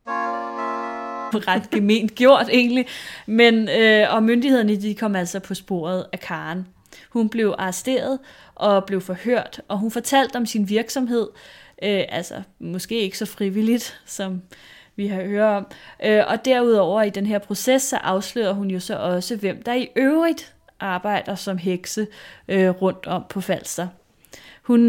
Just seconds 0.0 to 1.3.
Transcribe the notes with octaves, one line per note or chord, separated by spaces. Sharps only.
A#3 C#4 F4 C#5
D5
E5
E5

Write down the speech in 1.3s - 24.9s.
jo ret gement gjort egentlig, men øh, og myndighederne de kom altså på sporet af Karen. Hun blev arresteret og blev forhørt, og hun fortalte om sin virksomhed, øh, altså måske ikke så frivilligt, som vi har hørt om. Øh, og derudover i den her proces, så afslører hun jo så også, hvem der i øvrigt arbejder som hekse øh, rundt om på Falster. Hun